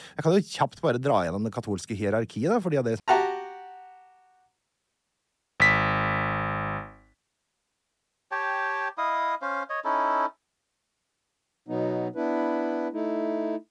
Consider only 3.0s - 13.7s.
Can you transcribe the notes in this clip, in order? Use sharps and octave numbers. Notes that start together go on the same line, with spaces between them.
F#4 G4 F#5 A5 A#5
G#1 B6
G4 C#5 G5 A5
E4 D#5 F5 D#6
C#4 C5 F5
C#5 D#5
C#4 D#4 E4 A4
B2 F#3 B3 D#4
B3 D4 E4 B4
A3 D#4 E4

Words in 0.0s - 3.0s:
Jeg kan jo kjapt bare dra gjennom det katolske hierarkiet, da, for de av dere